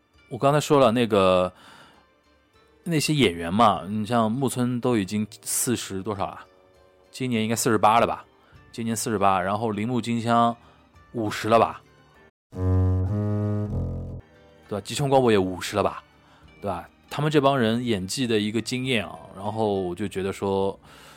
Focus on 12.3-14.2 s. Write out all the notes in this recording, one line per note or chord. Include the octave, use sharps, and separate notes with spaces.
F#2
G#2
F1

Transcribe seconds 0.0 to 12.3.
我刚才说了那个。那些演员嘛，你像木村都已经四十多少了，今年应该四十八了吧？今年四十八，然后铃木金香五十了吧？